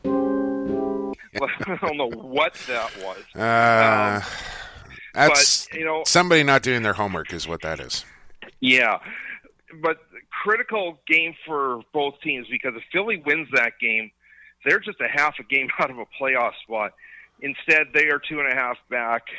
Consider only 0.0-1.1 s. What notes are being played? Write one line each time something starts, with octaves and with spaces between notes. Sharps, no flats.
G#3 C#4 G4 C5
G#3 E4 G4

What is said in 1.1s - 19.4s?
I don't know what that was. Uh, um, that's but, you know somebody not doing their homework is what that is. Yeah, but critical game for both teams because if Philly wins that game, they're just a half a game out of a playoff spot. Instead, they are two and a half back.